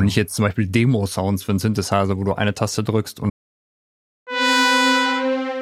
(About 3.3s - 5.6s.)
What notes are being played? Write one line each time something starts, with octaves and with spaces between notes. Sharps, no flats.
C4 B4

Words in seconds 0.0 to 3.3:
Und nicht jetzt zum Beispiel Demo-Sounds für einen Synthesizer, wo du eine Taste drückst und